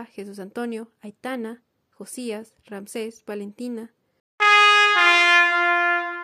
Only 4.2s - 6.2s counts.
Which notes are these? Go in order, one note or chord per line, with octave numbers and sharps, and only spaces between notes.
G#4
F4
F4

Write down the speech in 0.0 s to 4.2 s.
Jesús Antonio, Aitana, Josías, Ramsés, Valentina,